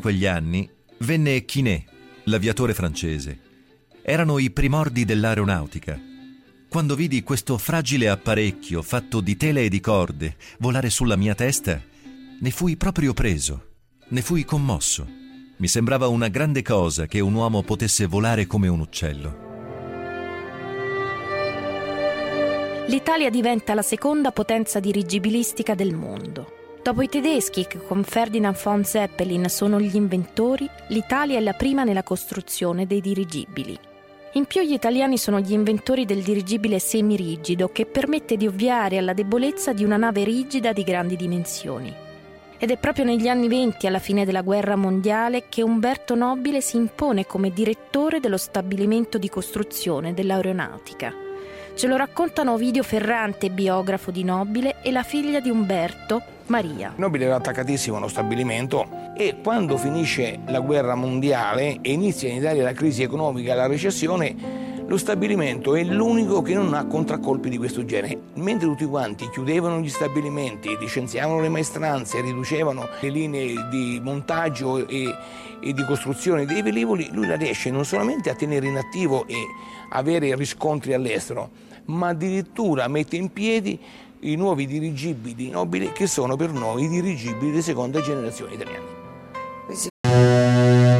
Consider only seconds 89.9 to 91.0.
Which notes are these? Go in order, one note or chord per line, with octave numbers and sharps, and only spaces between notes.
B2